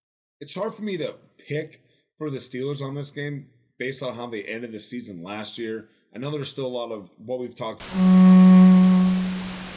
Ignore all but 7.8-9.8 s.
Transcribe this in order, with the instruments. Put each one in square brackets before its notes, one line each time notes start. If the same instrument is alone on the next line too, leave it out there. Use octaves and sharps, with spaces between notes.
[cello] F#3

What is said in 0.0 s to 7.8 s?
It's hard for me to pick for the Steelers on this game based on how they ended the season last year. I know there's still a lot of what we've talked